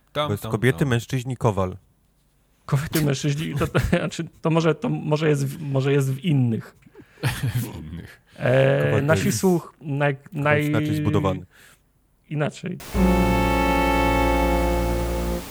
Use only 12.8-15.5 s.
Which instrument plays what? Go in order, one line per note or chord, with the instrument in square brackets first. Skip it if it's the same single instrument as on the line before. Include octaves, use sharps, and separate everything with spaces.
[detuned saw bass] A#1 [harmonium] F3 [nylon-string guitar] F#3 G#3 [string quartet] C#4 A4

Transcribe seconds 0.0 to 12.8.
Tam, to jest tam, kobiety, tam. mężczyźni, kowal. Kobiety, mężczyźni, to, to, znaczy, to, może, to może, jest, może jest w innych. W innych. E, nasi słuch... Naj, naj, inaczej zbudowany. Inaczej.